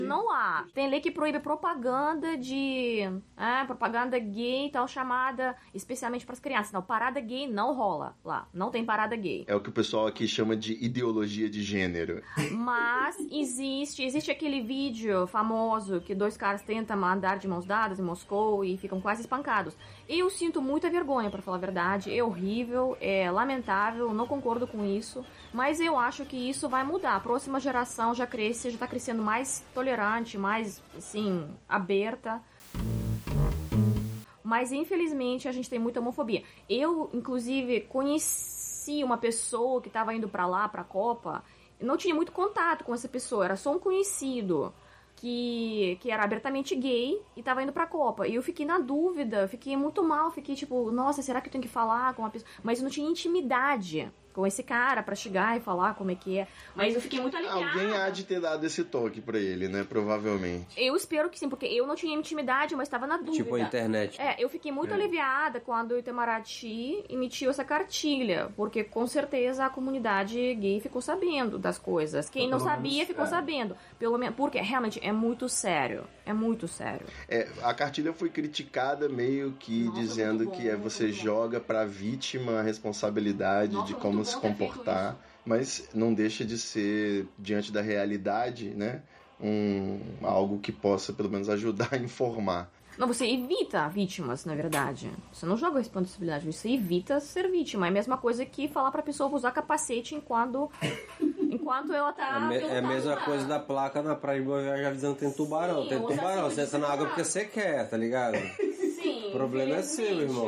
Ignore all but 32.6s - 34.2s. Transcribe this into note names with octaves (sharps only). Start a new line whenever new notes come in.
A#1 A2
F#1 D2
D#2
A2 G#3
A2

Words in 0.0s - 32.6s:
Não há. Tem lei que proíbe propaganda de. ah, propaganda gay e tal, chamada especialmente para as crianças. Não, parada gay não rola lá. Não tem parada gay. É o que o pessoal aqui chama de ideologia de gênero. Mas existe, existe aquele vídeo famoso que dois caras tentam andar de mãos dadas em Moscou e ficam quase espancados. Eu sinto muita vergonha, para falar a verdade. É horrível, é lamentável, não concordo com isso. Mas eu acho que isso vai mudar. A próxima geração já cresce, já tá crescendo mais tolerante, mais, assim, aberta.